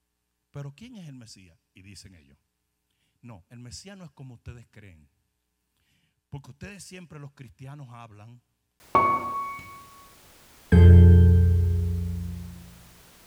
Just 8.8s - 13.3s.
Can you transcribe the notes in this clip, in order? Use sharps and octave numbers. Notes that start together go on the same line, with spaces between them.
C#6
B1 F2 F3 G#4 A4 G6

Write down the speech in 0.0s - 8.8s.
¿pero quién es el Mesías? Y dicen ellos, no, el Mesías no es como ustedes creen. Porque ustedes siempre los cristianos hablan